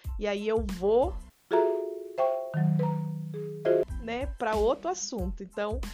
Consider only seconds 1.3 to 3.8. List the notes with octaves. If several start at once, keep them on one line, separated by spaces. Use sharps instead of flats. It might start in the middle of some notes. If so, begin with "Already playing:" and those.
F4 F#4 G#4 A4 E5 A#5
C5 E5 G5 C#6
D#3 F#3
B4 A#5
G#4
F4 F#4 G#4 C5 D#5 E5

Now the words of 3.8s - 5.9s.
né, para outro assunto. Então,